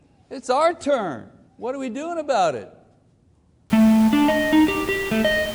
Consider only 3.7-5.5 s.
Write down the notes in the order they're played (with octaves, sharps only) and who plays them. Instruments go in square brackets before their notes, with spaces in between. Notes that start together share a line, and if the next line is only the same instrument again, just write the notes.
[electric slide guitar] A3
D4
D#5
D#4
G4
G4
A3
D#5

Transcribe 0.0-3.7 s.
It's our turn. What are we doing about it?